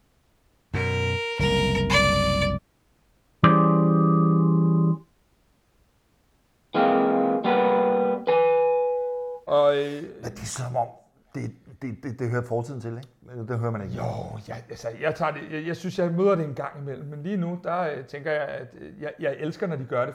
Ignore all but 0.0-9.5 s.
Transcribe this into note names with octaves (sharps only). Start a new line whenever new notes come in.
F#2 B2 A#4
F#1 C2 A#4
D5
E3 G3 C#4 G#4 C5 D5
E3 G#3 A#3 C4 F4
G3 A#3 B3 B4
B4 G#5